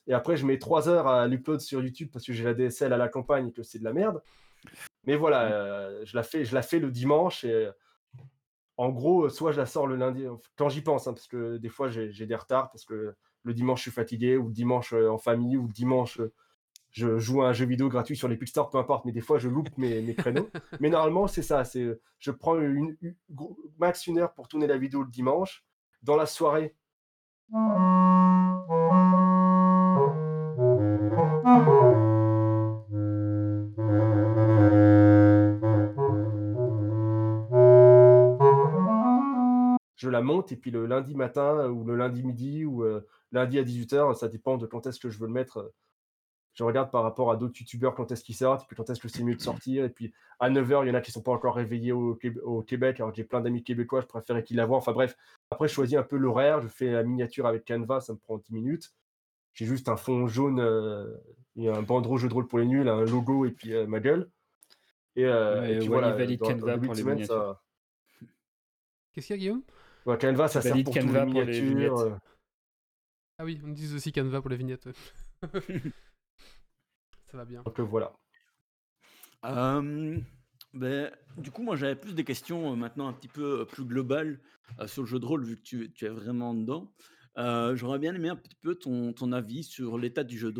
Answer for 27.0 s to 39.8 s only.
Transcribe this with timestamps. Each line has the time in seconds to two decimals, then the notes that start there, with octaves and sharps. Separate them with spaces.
27.51 A3
27.68 G#3
27.74 F#3
28.67 E3
28.89 F#3
29.13 F#3
29.96 C#3
30.06 D#3
30.52 B2
30.75 G#2
30.98 G#2
31.10 A2
31.17 E3
31.21 D#3
31.45 B3
31.56 D#3
31.68 C#3
31.80 B2
31.91 A2
32.84 G#2
33.76 A2
33.88 G#2
33.99 A2
34.12 G#2
34.23 A2
34.35 A2
34.46 A2
34.57 G#2
34.69 G#2
35.61 A2
35.73 G#2
35.96 C#3
36.08 G#2
36.23 A2
36.31 G#2
36.54 B2
36.66 A2
36.78 G#2
36.89 A2
37.47 B2
38.40 C#3
38.51 C#3
38.63 D#3
38.75 F#3
38.86 A3
39.02 B3
39.17 C#4
39.33 B3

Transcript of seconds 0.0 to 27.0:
Et après, je mets 3 heures à l'upload sur YouTube parce que j'ai la DSL à la campagne et que c'est de la merde. Mais voilà, euh, je, la fais, je la fais le dimanche. Et euh, en gros, soit je la sors le lundi, quand j'y pense, hein, parce que des fois j'ai des retards, parce que le dimanche je suis fatigué, ou le dimanche euh, en famille, ou le dimanche euh, je joue à un jeu vidéo gratuit sur l'Epic Store, peu importe, mais des fois je loupe mes, mes créneaux. mais normalement, c'est ça, c'est je prends une, max une heure pour tourner la vidéo le dimanche. Dans la soirée,